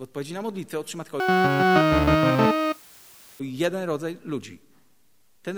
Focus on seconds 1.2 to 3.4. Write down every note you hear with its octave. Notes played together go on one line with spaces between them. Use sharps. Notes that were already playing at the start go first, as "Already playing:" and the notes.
Already playing: F#4
F#3
C#3
F#3
D#3 D#4
D2
D#3 D#4
C3
A3 D#4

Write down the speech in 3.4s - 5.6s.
jeden rodzaj ludzi. Ten